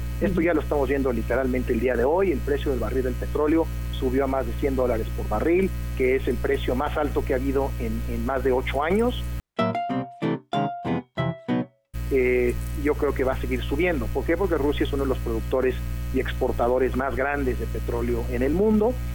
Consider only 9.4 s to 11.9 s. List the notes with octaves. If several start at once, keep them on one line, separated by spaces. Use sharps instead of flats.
A2 F#3 A#3 E5
F5
C2 B2 G3 C4
C3 E3 A3 D4
C3 D#3 G#3 C#4 F5
F2 C3 E3 G#3 B3
F2 C3 E3 E5
C#2 B2 F#3 B3 D#4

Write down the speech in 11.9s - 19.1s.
Eh, yo creo que va a seguir subiendo. ¿Por qué? Porque Rusia es uno de los productores y exportadores más grandes de petróleo en el mundo